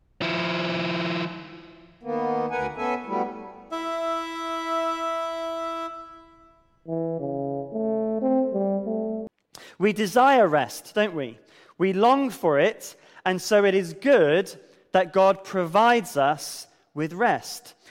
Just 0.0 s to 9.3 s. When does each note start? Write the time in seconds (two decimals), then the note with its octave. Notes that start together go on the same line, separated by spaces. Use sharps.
0.22 F3 E4
2.03 D#3 A#3 B3
2.51 D2 A#4 B4 F#5 G#5
2.77 B3 C#4 A4 E5 G#5
3.06 F#3 G3 A3 B3 E4
3.72 E4 E5
6.88 E3
7.20 C#3
7.73 A3
8.22 C4
8.53 G3
8.86 A3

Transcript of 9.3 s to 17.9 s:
We desire rest, don't we? We long for it, and so it is good that God provides us with rest.